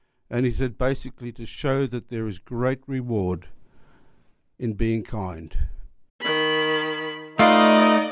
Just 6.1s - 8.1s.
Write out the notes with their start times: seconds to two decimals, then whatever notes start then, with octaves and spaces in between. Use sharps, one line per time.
6.21 D#3 B5
7.39 A3 D#4 F4 B4 D5 D#5 F5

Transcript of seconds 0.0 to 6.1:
And he said, basically, to show that there is great reward in being kind,